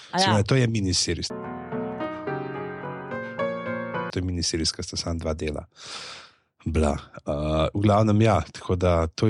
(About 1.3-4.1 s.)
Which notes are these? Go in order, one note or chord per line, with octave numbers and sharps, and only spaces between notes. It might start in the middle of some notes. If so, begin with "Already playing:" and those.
Already playing: E2 B2 F#3 A3 F4
E2
B2 F#3 A3
F#2 D#4
C#3 F#3 G4
F#2 G#4
C#3 F#3 B4
A#2 C5
F3 A#3 C#5
A#2 C5
F3 B4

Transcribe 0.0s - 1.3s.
Ja. ja. To je miniseries,